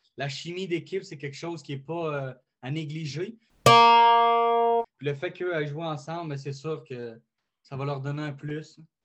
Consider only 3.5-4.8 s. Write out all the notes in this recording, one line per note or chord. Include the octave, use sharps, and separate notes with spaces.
A#3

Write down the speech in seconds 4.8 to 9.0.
Puis le fait qu'eux aient joué ensemble, ben, c'est sûr que ça va leur donner un plus.